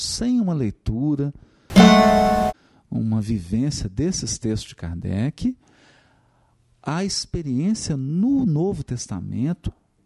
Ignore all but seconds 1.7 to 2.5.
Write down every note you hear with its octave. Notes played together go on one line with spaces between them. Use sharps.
G#3 A3 F#5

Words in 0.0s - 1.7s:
Sem uma leitura,